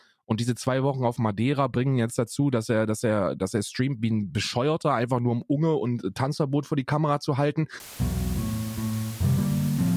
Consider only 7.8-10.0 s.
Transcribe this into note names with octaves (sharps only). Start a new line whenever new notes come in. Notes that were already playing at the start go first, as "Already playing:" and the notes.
B1 E2 B2
A2
A2
F#2 C3 D#3 G3
D3 G3 A#3
A2 F3 C4